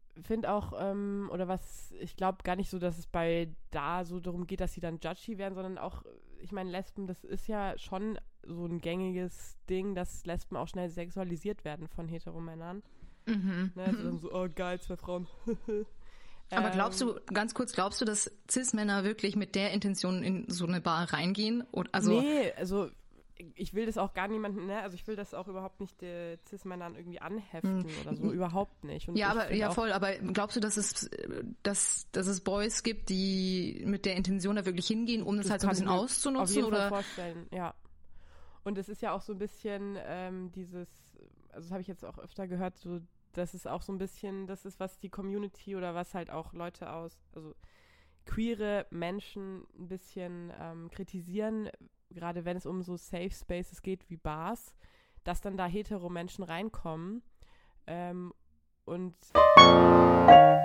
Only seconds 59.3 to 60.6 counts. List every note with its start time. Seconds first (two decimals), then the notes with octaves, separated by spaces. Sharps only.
59.35 D5 D#5 C6
59.57 F2 A#2 F3 C#6
60.28 D#3 C#5 F5 F7